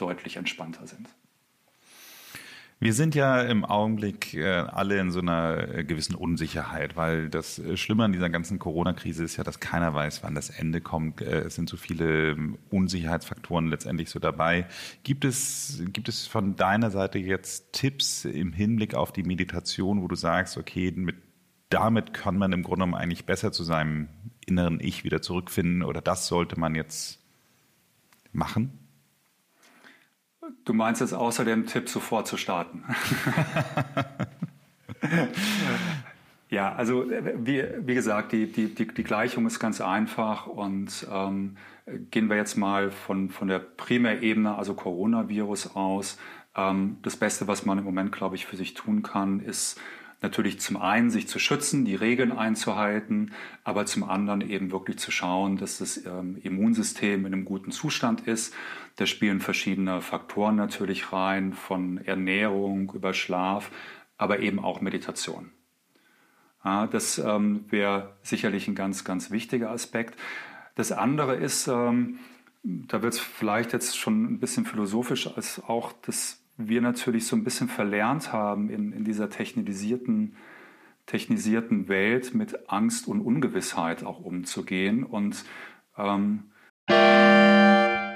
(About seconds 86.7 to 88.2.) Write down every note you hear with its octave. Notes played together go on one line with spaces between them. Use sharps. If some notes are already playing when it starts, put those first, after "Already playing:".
G#3 F4 A#4 D5 E5 F5 G5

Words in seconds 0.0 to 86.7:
deutlich entspannter sind. Wir sind ja im Augenblick äh, alle in so einer äh, gewissen Unsicherheit, weil das äh, Schlimme an dieser ganzen Corona-Krise ist ja, dass keiner weiß, wann das Ende kommt. Es sind so viele ähm, Unsicherheitsfaktoren letztendlich so dabei. Gibt es, gibt es von deiner Seite jetzt Tipps im Hinblick auf die Meditation, wo du sagst, okay, mit, damit kann man im Grunde genommen eigentlich besser zu seinem inneren Ich wieder zurückfinden oder das sollte man jetzt machen? Du meinst jetzt außer dem Tipp, sofort zu starten. ja, also wie, wie gesagt, die, die, die, die Gleichung ist ganz einfach und ähm, gehen wir jetzt mal von, von der Primärebene, also Coronavirus aus. Ähm, das Beste, was man im Moment, glaube ich, für sich tun kann, ist natürlich zum einen sich zu schützen, die Regeln einzuhalten, aber zum anderen eben wirklich zu schauen, dass das ähm, Immunsystem in einem guten Zustand ist. Da spielen verschiedene Faktoren natürlich rein, von Ernährung über Schlaf, aber eben auch Meditation. Ja, das ähm, wäre sicherlich ein ganz, ganz wichtiger Aspekt. Das andere ist, ähm, da wird es vielleicht jetzt schon ein bisschen philosophisch, als auch das wir natürlich so ein bisschen verlernt haben in, in dieser technisierten, technisierten Welt mit Angst und Ungewissheit auch umzugehen. Und ähm,